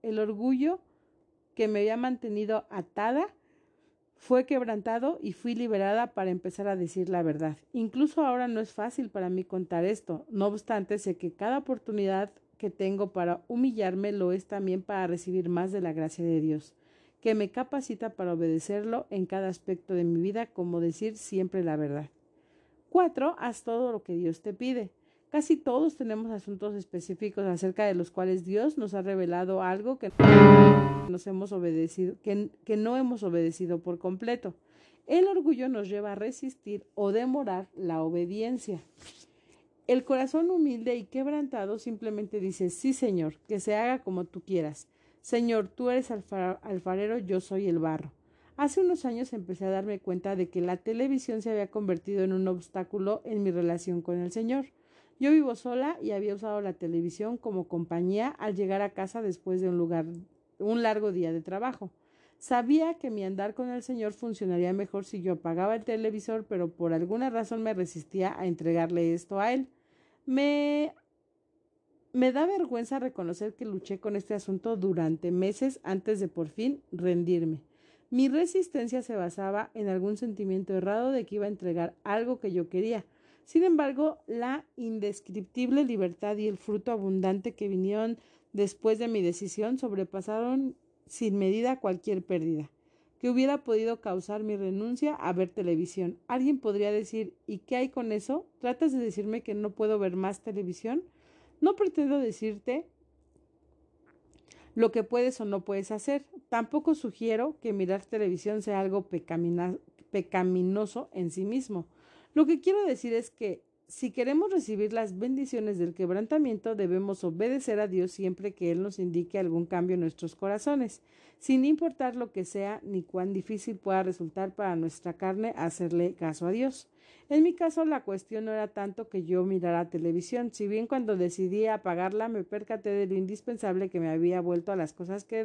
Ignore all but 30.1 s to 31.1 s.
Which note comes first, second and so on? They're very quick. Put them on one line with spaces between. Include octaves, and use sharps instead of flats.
C#3 G2 G#3 G3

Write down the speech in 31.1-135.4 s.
nos hemos obedecido, que, que no hemos obedecido por completo. El orgullo nos lleva a resistir o demorar la obediencia. El corazón humilde y quebrantado simplemente dice, sí, Señor, que se haga como tú quieras. Señor, tú eres alfarero, yo soy el barro. Hace unos años empecé a darme cuenta de que la televisión se había convertido en un obstáculo en mi relación con el Señor. Yo vivo sola y había usado la televisión como compañía al llegar a casa después de un lugar un largo día de trabajo. Sabía que mi andar con el Señor funcionaría mejor si yo apagaba el televisor, pero por alguna razón me resistía a entregarle esto a él. Me, me da vergüenza reconocer que luché con este asunto durante meses antes de por fin rendirme. Mi resistencia se basaba en algún sentimiento errado de que iba a entregar algo que yo quería. Sin embargo, la indescriptible libertad y el fruto abundante que vinieron después de mi decisión sobrepasaron sin medida cualquier pérdida que hubiera podido causar mi renuncia a ver televisión. Alguien podría decir, ¿y qué hay con eso? ¿Tratas de decirme que no puedo ver más televisión? No pretendo decirte lo que puedes o no puedes hacer. Tampoco sugiero que mirar televisión sea algo pecaminoso en sí mismo. Lo que quiero decir es que si queremos recibir las bendiciones del quebrantamiento, debemos obedecer a Dios siempre que Él nos indique algún cambio en nuestros corazones, sin importar lo que sea ni cuán difícil pueda resultar para nuestra carne hacerle caso a Dios. En mi caso, la cuestión no era tanto que yo mirara televisión, si bien cuando decidí apagarla me percaté de lo indispensable que me había vuelto a las cosas que